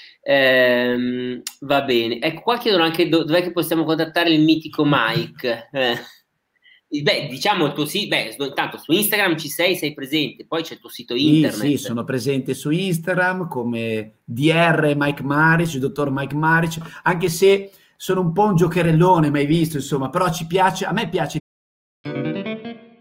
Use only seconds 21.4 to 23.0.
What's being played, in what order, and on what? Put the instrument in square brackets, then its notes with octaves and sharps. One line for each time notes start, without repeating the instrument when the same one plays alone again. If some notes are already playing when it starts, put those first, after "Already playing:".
[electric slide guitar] D3 [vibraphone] A#3 D#4 F#4 B4 D5
[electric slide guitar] C#3
D#3
G3
A3
A#3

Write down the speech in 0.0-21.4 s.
Ehm, va bene. Ecco, qua chiedono anche do- dov'è che possiamo contattare il mitico Mike. Eh. Beh, diciamo il tuo sito, beh, intanto su Instagram ci sei, sei presente, poi c'è il tuo sito internet. Sì, sì, sono presente su Instagram come DR Mike Maric, il dottor Mike Maric, anche se sono un po' un giocherellone, mai visto, insomma, però ci piace, a me piace